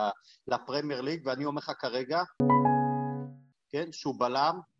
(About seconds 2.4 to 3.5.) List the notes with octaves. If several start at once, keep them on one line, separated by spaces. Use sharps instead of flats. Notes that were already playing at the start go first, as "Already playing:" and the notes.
Already playing: C#3 B3
B5
G#5